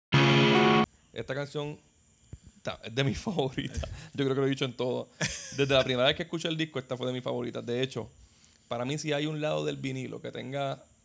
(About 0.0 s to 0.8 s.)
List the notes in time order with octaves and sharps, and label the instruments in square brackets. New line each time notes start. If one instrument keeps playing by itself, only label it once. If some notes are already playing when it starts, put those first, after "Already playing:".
[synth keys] C#3 [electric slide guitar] A3 F4 G#4
[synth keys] F#4